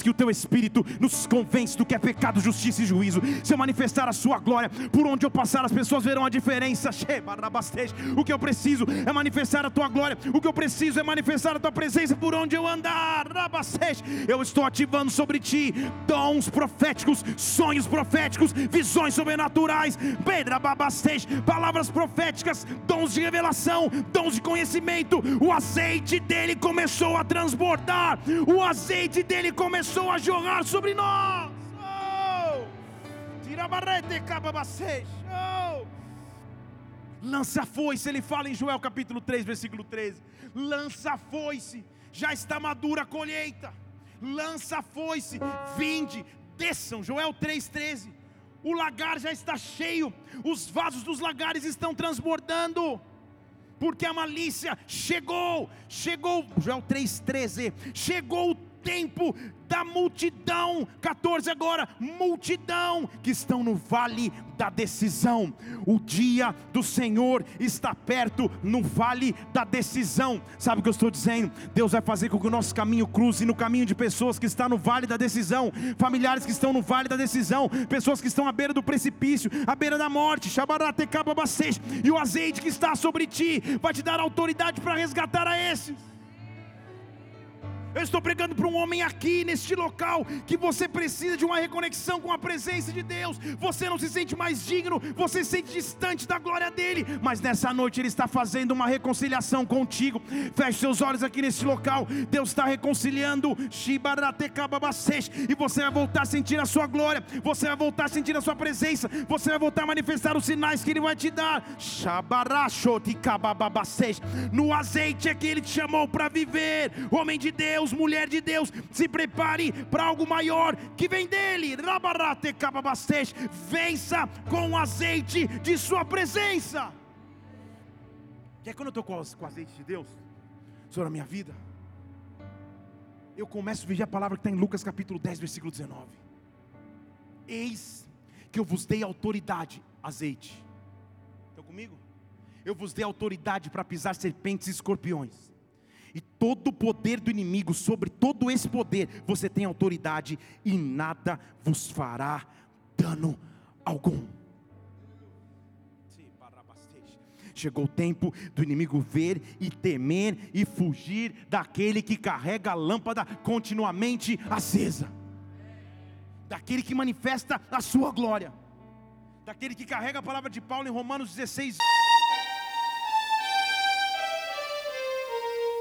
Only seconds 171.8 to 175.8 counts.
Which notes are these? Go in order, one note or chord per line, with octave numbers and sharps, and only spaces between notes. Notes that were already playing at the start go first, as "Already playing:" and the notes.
Already playing: A#5
G5
A#5
A5
G5
E5
D5
C5
A#4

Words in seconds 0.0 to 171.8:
que o teu espírito nos convence do que é pecado, justiça e juízo. Se eu manifestar a sua glória, por onde eu passar, as pessoas verão a diferença. O que eu preciso é manifestar a tua glória, o que eu preciso é manifestar a tua presença por onde eu andar. Eu estou ativando sobre ti ti dons proféticos, sonhos proféticos, visões sobrenaturais, palavras proféticas, dons de revelação, dons de conhecimento. O azeite dele começou a transbordar, o azeite dele começou a jorrar sobre nós. Oh! Oh! Lança a foice, ele fala em Joel capítulo 3, versículo 13. Lança a foice, já está madura a colheita lança a foice, vinde, desçam. Joel 3,13. O lagar já está cheio, os vasos dos lagares estão transbordando, porque a malícia chegou, chegou, Joel 3,13, chegou o tempo da multidão, 14 agora, multidão que estão no vale da decisão. O dia do Senhor está perto no vale da decisão. Sabe o que eu estou dizendo? Deus vai fazer com que o nosso caminho cruze no caminho de pessoas que estão no vale da decisão, familiares que estão no vale da decisão, pessoas que estão à beira do precipício, à beira da morte, e o azeite que está sobre ti vai te dar autoridade para resgatar a esses. Eu estou pregando para um homem aqui, neste local, que você precisa de uma reconexão com a presença de Deus. Você não se sente mais digno, você se sente distante da glória dele. Mas nessa noite Ele está fazendo uma reconciliação contigo. Feche seus olhos aqui neste local. Deus está reconciliando. E você vai voltar a sentir a sua glória. Você vai voltar a sentir a sua presença. Você vai voltar a manifestar os sinais que Ele vai te dar. No azeite é que Ele te chamou para viver, homem de Deus. Deus, mulher de Deus, se prepare para algo maior que vem dele. Vença com o azeite de sua presença. E é quando eu estou com o azeite de Deus sobre a minha vida, eu começo a viver a palavra que está em Lucas capítulo 10, versículo 19. Eis que eu vos dei autoridade, azeite. Estão comigo? Eu vos dei autoridade para pisar serpentes e escorpiões e todo o poder do inimigo, sobre todo esse poder, você tem autoridade e nada vos fará dano algum. Chegou o tempo do inimigo ver e temer e fugir daquele que carrega a lâmpada continuamente acesa, daquele que manifesta a sua glória, daquele que carrega a palavra de Paulo em Romanos 16,